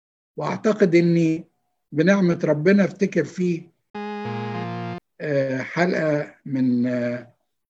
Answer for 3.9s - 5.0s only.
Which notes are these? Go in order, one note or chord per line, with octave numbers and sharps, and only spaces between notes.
G#3
A#2
F3